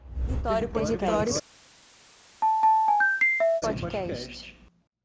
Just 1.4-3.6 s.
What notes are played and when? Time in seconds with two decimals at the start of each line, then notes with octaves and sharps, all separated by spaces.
2.42 A5
2.63 A5
2.88 G#5
3.00 G6
3.21 C7
3.40 E5